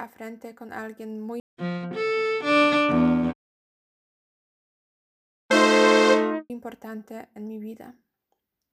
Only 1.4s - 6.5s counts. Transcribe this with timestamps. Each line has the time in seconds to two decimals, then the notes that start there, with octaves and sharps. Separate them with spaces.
1.60 F3
1.95 A4
2.44 D4
2.88 E2
5.51 A3 D#4 F4 C5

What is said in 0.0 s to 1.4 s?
a frente con alguien muy